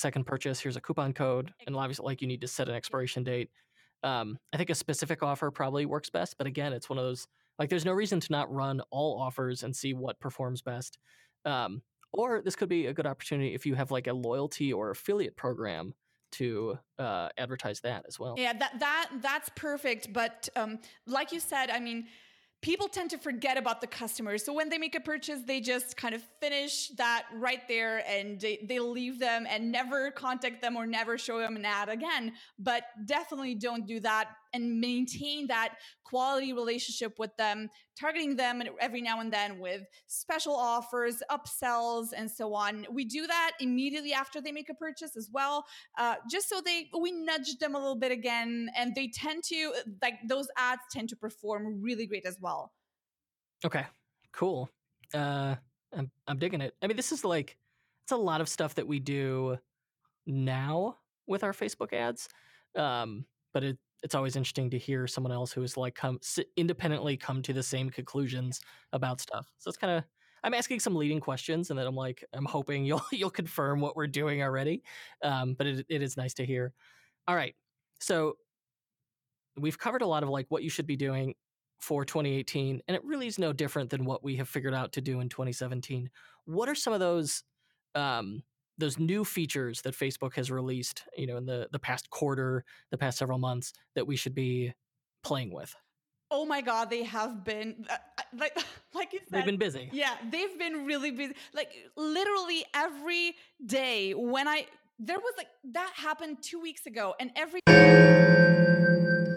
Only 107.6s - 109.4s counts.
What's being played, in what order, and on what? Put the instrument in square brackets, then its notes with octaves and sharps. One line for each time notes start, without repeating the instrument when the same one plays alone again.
[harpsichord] G#2 C#5 [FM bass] E3 [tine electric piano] F3 [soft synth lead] G6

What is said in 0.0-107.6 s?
second purchase. Here's a coupon code, and obviously, like you need to set an expiration date. Um, I think a specific offer probably works best, but again, it's one of those like there's no reason to not run all offers and see what performs best. Um, or this could be a good opportunity if you have like a loyalty or affiliate program to uh, advertise that as well. Yeah, that that that's perfect. But um, like you said, I mean, people tend to forget about the customers. So when they make a purchase, they just kind of finish that right there and they, they leave them and never contact them or never show them an ad again. But definitely don't do that and maintain that quality relationship with them, targeting them every now and then with special offers, upsells, and so on. We do that immediately after they make a purchase as well, uh, just so they we nudge them a little bit again, and they tend to like those ads tend to perform really great as well. Okay, cool. Uh, I'm I'm digging it. I mean, this is like it's a lot of stuff that we do now with our Facebook ads. Um, but it it's always interesting to hear someone else who has like come independently come to the same conclusions about stuff. So it's kind of I'm asking some leading questions, and then I'm like I'm hoping you'll you'll confirm what we're doing already. Um, but it, it is nice to hear. All right, so we've covered a lot of like what you should be doing for 2018, and it really is no different than what we have figured out to do in 2017. What are some of those um, those new features that Facebook has released, you know, in the the past quarter, the past several months that we should be playing with? Oh my god, they have been uh, uh like like you said. They've been busy. Yeah, they've been really busy. Like literally every day when I there was like that happened 2 weeks ago and every